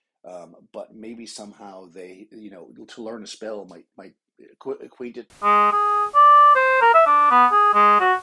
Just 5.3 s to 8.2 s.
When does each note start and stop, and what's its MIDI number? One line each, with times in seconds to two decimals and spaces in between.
5.43 5.70 56
5.72 6.05 68
6.15 6.53 74
6.55 6.78 72
6.82 6.93 70
6.94 7.03 76
7.06 7.29 62
7.31 7.46 59
7.52 7.73 68
7.74 7.97 56
8.00 8.13 66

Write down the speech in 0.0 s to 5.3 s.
um, but maybe somehow they, you know, to learn a spell might might equate it